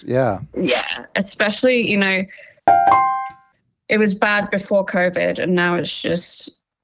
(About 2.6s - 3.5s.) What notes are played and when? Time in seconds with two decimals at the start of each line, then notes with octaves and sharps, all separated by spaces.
2.68 F5 G5
2.87 G5 C6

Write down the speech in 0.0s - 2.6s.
Yeah. yeah, especially, you know,